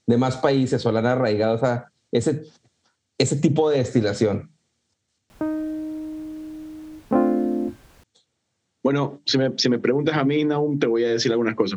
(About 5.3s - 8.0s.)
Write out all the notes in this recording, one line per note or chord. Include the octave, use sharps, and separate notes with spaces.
D#4
A3 C4 D4 F4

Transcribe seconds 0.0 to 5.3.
demás países o la han arraigado a ese, ese tipo de destilación?